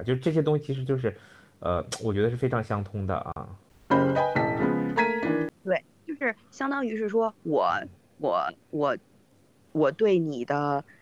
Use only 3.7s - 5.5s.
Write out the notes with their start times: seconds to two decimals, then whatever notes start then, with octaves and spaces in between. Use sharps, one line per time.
3.90 F#1 C#3 G4 C5 B5 G6
4.15 B4 D#5 G5 G#5 B5
4.35 E1 A1 A5 B6
4.59 C#3 F3 G#3 B3
4.96 A3 A#3 A#5 G#6 B6 D#7
5.23 D#3 E3 D4